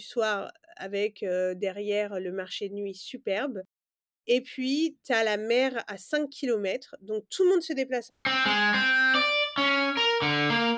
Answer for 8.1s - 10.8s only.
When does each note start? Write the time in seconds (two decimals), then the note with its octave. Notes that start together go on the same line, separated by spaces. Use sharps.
8.26 C4
8.45 G#3
8.74 C4
9.15 D5
9.58 C#4
9.97 A#4
10.22 D3
10.50 A#3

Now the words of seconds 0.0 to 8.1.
soir avec derrière le marché de nuit superbe. Et puis, tu as la mer à 5 km. Donc, tout le monde se déplace